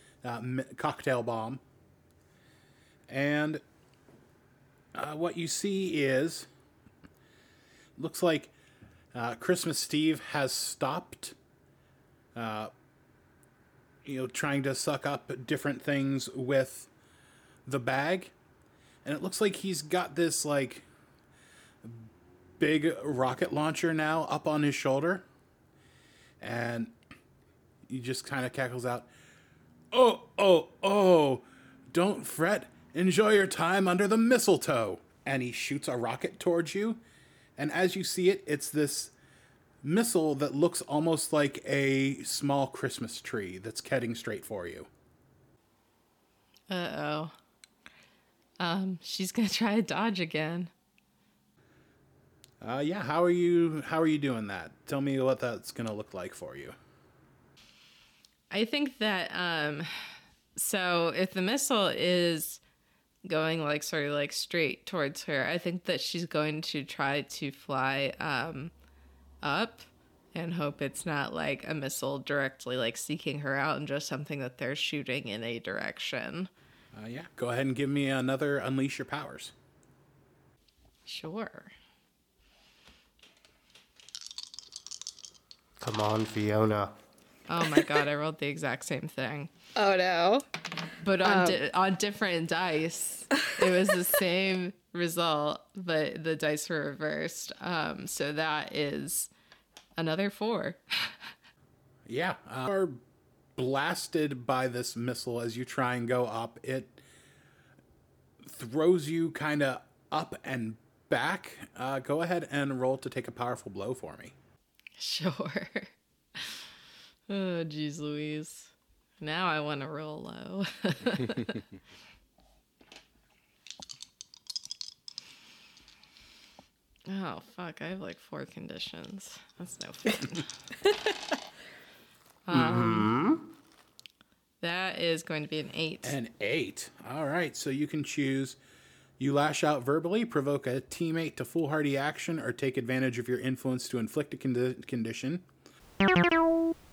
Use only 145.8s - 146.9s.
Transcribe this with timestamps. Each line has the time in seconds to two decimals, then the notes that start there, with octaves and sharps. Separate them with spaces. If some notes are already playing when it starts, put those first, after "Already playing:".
146.00 G3
146.08 F#4
146.16 F3
146.24 F4
146.31 E4